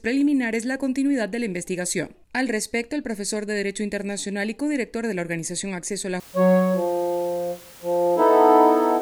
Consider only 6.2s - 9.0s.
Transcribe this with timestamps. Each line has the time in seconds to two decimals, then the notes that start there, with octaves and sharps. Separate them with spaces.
6.36 F#3 C#5
6.74 F3
7.82 F3
8.17 B3 D#4 E4 A4